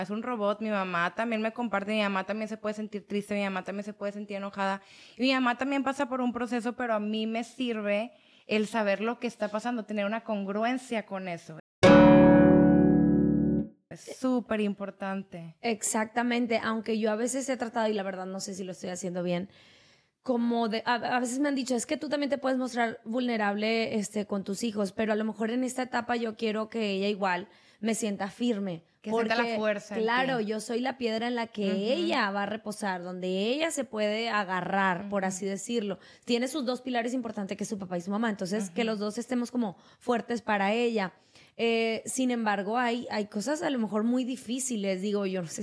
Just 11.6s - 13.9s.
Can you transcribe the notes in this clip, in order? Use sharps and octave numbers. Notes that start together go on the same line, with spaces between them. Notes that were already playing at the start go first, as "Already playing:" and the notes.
D2 E3 F#3